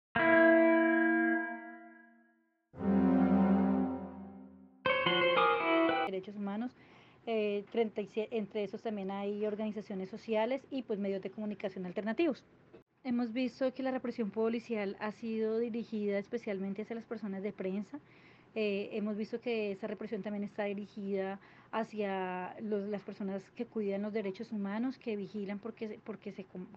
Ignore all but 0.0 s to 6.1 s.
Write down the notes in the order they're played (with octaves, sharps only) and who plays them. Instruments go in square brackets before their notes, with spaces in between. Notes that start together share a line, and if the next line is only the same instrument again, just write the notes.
[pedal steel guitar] A#3 E4
[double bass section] F2 F#3 G3 C4
[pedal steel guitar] C5 C#5
F3 F#4 C6
C5
A#4 G#5 D6 D#6
E4 F#4
B4 G5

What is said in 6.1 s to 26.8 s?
derechos humanos. Eh, 37, entre esos también hay organizaciones sociales y pues medios de comunicación alternativos. Hemos visto que la represión policial ha sido dirigida especialmente hacia las personas de prensa, eh, hemos visto que esa represión también está dirigida hacia los, las personas que cuidan los derechos humanos, que vigilan porque, porque se,